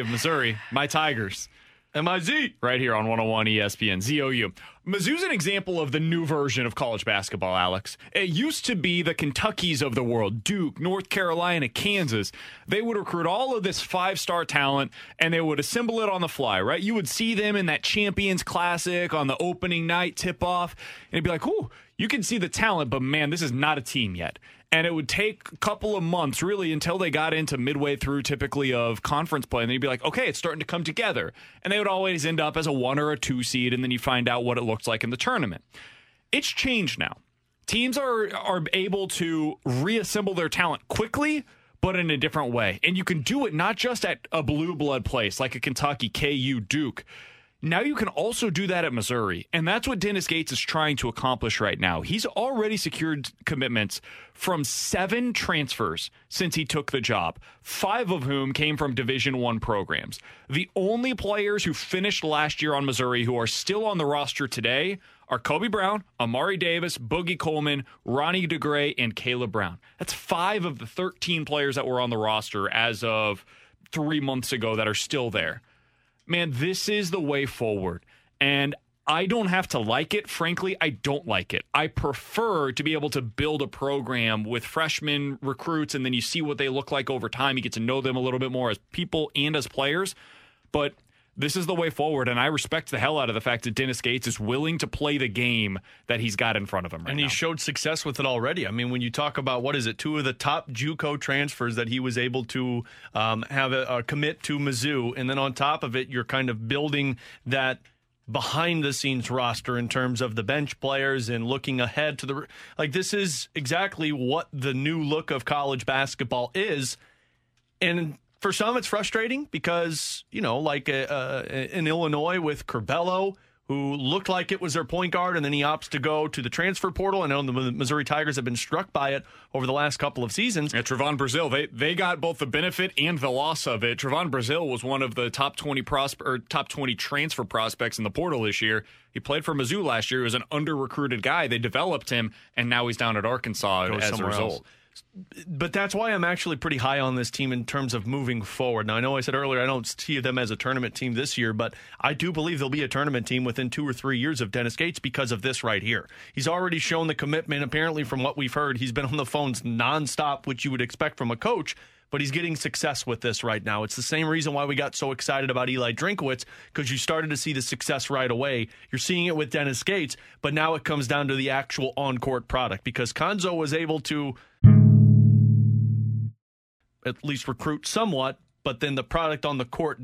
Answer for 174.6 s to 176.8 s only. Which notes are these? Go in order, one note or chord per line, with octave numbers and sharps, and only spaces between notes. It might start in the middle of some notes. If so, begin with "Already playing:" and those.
A2 D3 G#3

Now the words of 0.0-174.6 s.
of Missouri. My Tigers. M-I-Z. right here on 101 ESPN ZOU. Mizzou's an example of the new version of college basketball, Alex. It used to be the Kentuckies of the world, Duke, North Carolina, Kansas. They would recruit all of this five star talent and they would assemble it on the fly, right? You would see them in that Champions Classic on the opening night tip off, and it'd be like, ooh, you can see the talent, but man, this is not a team yet. And it would take a couple of months, really, until they got into midway through typically of conference play. And then you'd be like, okay, it's starting to come together. And they would always end up as a one or a two seed, and then you find out what it looks like in the tournament. It's changed now. Teams are are able to reassemble their talent quickly, but in a different way. And you can do it not just at a blue blood place like a Kentucky, KU, Duke. Now you can also do that at Missouri. And that's what Dennis Gates is trying to accomplish right now. He's already secured commitments from seven transfers since he took the job, five of whom came from Division One programs. The only players who finished last year on Missouri who are still on the roster today are Kobe Brown, Amari Davis, Boogie Coleman, Ronnie DeGray, and Caleb Brown. That's five of the 13 players that were on the roster as of three months ago that are still there man, this is the way forward. And I don't have to like it. Frankly, I don't like it. I prefer to be able to build a program with freshman recruits and then you see what they look like over time. You get to know them a little bit more as people and as players. But this is the way forward, and I respect the hell out of the fact that Dennis Gates is willing to play the game that he's got in front of him right and he showed success with it already. I mean, when you talk about what is it, two of the top JUCO transfers that he was able to um, have a, a commit to Mizzou, and then on top of it, you're kind of building that behind the scenes roster in terms of the bench players and looking ahead to the like this is exactly what the new look of college basketball is and for some it's frustrating because you know like uh, uh, in Illinois with Curbelo who looked like it was their point guard, and then he opts to go to the transfer portal. I know the Missouri Tigers have been struck by it over the last couple of seasons. Yeah, Trevon Brazile, they they got both the benefit and the loss of it. Trevon Brazile was one of the top twenty prospe- or top twenty transfer prospects in the portal this year. He played for Mizzou last year. He was an under recruited guy. They developed him, and now he's down at Arkansas Goes as a result. else but that's why I'm actually pretty high on this team in terms of moving forward. Now, I know I said earlier I don't see them as a tournament team this year, but I do believe they'll be a tournament team within two or three years of Dennis Gates because of this right here. He's already shown the commitment. Apparently, from what we've heard, he's been on the phones nonstop, which you would expect from a coach. But he's getting success with this right now. It's the same reason why we got so excited about Eli Drinkwitz because you started to see the success right away. You're seeing it with Dennis Gates, but now it comes down to the actual on court product because Cuonzo was able to